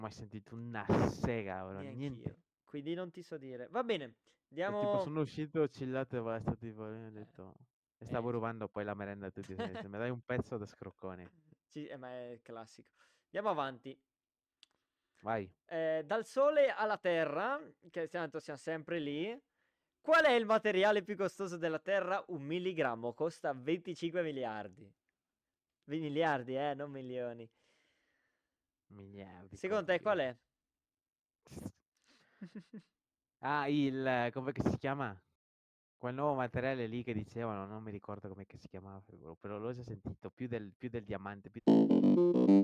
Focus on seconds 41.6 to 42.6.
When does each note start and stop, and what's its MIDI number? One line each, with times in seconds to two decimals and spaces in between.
41.67 41.83 33
41.89 41.97 29
42.01 42.15 31
42.16 42.31 53
42.33 42.43 35
42.47 42.59 43